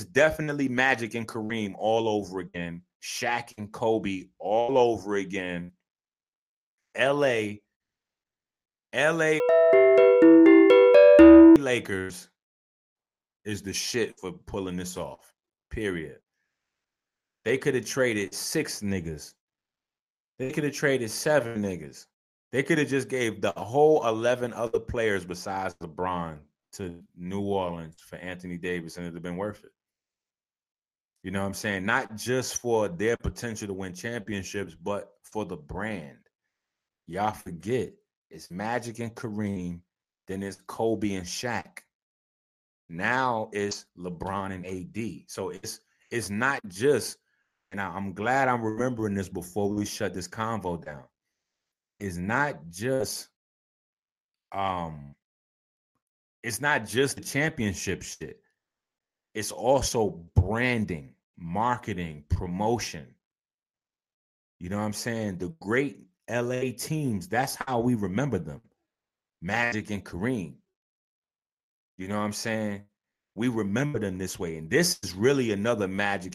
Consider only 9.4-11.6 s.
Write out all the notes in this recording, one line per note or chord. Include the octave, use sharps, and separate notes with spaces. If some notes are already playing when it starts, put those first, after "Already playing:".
Already playing: B4
E5
G4
B4
E4
G4
B4
D5
E4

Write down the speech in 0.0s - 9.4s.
definitely Magic and Kareem all over again. Shaq and Kobe all over again. LA, LA